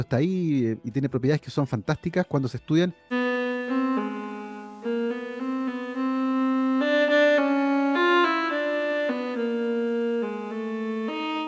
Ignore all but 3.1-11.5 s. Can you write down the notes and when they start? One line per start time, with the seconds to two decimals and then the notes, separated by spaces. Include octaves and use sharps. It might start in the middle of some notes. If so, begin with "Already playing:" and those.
Already playing: B3
3.68 C4
3.97 G#3
4.82 A#3
5.10 B3
5.39 C4
5.67 B3
5.96 C4
6.81 D4
7.10 D4
7.38 C#4
7.95 F4
8.24 E4
8.52 D4
9.09 B3
9.37 A#3
10.22 G#3
10.50 A3
11.08 D#4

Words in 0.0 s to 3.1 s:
Está ahí eh, y tiene propiedades que son fantásticas cuando se estudian